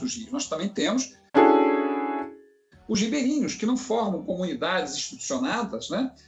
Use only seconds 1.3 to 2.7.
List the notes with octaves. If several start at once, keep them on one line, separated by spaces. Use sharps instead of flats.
C#4 D4 E4 F#4 G#4 A4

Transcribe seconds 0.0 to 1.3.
dos rios. Nós também temos